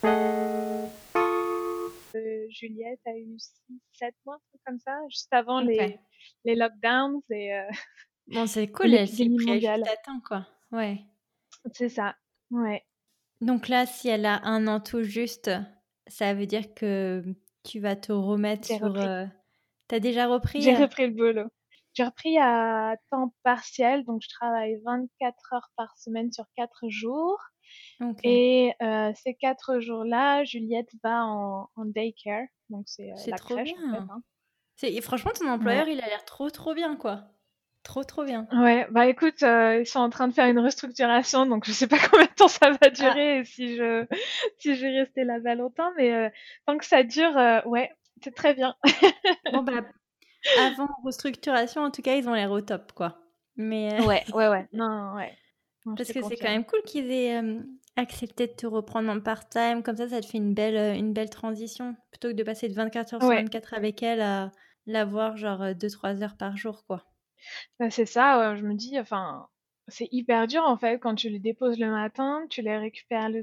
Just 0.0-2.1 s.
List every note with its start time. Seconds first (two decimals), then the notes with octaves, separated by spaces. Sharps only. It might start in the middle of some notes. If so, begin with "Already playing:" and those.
0.03 A3 G#4 A4 D#5 F#5
1.15 F4 A4 C#6 D#6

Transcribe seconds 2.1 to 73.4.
Juliette a eu 6, 7 mois, comme ça, juste avant les, les lockdowns et, Bon, c'est cool, elle s'est pris à quoi. Ouais. C'est ça. Ouais. Donc là, si elle a un an tout juste, ça veut dire que tu vas te remettre sur. euh, T'as déjà repris J'ai euh, repris le boulot. J'ai repris à temps partiel, donc je travaille 24 heures par semaine sur 4 jours. Et euh, ces 4 jours-là, Juliette va en, en daycare, donc c'est la trop crèche en fait. bien. hein. C'est- et franchement, ton employeur, il a l'air trop trop bien, quoi. Trop trop bien. Ouais, bah écoute, euh, ils sont en train de faire une restructuration, donc je sais pas combien de temps ça va durer et si je si je vais rester là-bas longtemps, mais euh, tant que ça dure, euh, ouais, c'est très bien. Bon, bah, avant restructuration, en tout cas, ils ont l'air au top, quoi. Mais. euh, Ouais, ouais, ouais. Non, ouais. Non, Parce que c'est quand même cool qu'ils aient euh, accepté de te reprendre en part-time. Comme ça, ça te fait une belle, euh, une belle transition. Plutôt que de passer de 24 heures sur Ouais. 24 avec elle à la voir genre 2-3 heures par jour, quoi. Bah, c'est ça, je me dis, enfin, c'est hyper dur en fait quand tu les déposes le matin, tu les récupères le